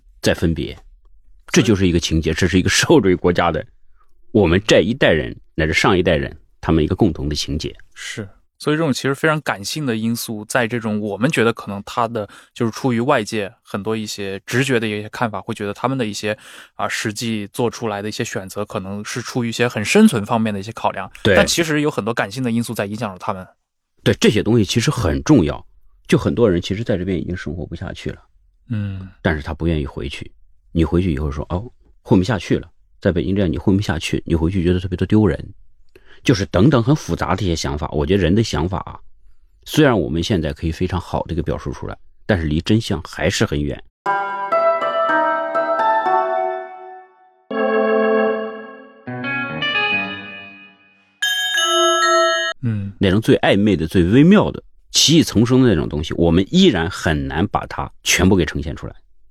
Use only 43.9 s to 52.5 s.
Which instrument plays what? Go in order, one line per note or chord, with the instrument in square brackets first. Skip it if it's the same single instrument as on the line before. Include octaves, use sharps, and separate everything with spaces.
[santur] G3
E5
D5
D#4
E5
A5
F#4
[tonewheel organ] A3 C4 C#5
[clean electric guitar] B2
C#4
D#2
D5
G#4
G2
[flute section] F#5 [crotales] G#6 G7
[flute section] F4 E5 E6 [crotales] G#6 F#7
[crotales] A#6